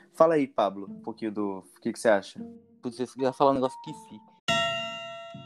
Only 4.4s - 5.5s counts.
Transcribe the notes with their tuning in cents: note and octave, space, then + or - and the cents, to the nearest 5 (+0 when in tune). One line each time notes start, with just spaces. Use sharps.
E5 +40 A#5 +0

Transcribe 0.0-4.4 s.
Fala aí, Pablo, um pouquinho do. O que, que você acha? Putz, eu ia falar um negócio que esqueci.